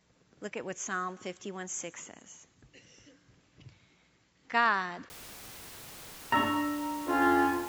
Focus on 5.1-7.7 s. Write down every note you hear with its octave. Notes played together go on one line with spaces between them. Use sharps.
D4 A#5 C#6 E6 A#6
F2 C#4 F4